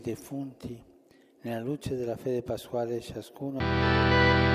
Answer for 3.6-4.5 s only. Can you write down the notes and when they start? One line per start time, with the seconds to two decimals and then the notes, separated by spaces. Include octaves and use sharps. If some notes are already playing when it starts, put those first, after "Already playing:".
Already playing: E2 B2 G3
3.82 A4
4.11 B4